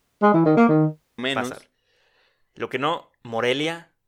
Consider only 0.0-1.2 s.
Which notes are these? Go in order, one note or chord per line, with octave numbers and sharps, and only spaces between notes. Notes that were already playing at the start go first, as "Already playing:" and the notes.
G#3
E3
D#3
A#3
D#3